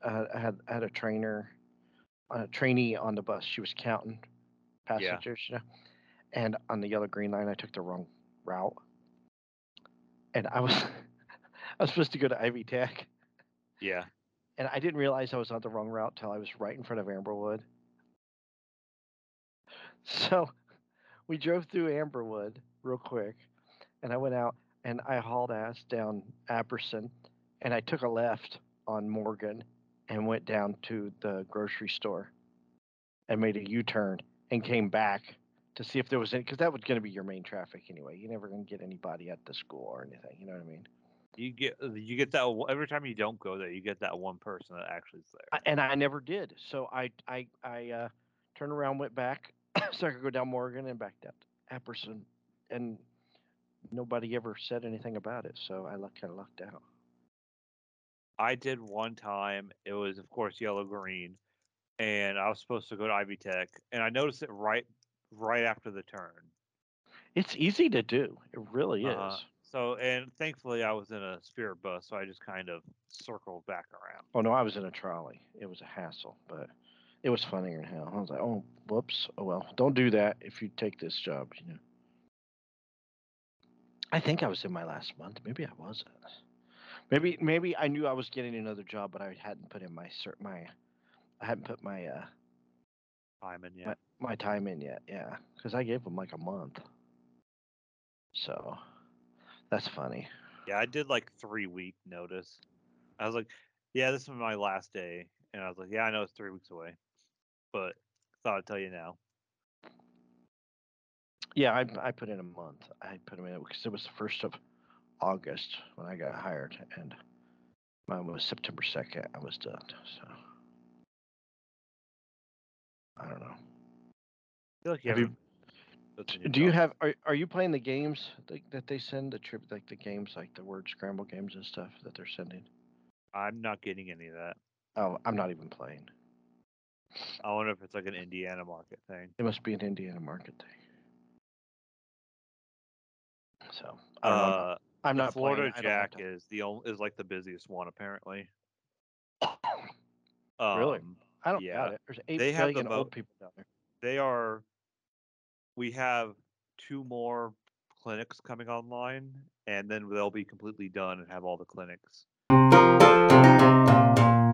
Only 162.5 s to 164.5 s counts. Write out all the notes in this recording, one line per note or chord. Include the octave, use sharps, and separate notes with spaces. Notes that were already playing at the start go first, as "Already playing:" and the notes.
Already playing: C3
F3 A#4
F3 A4
C3
D#4
C3
A#2
A#2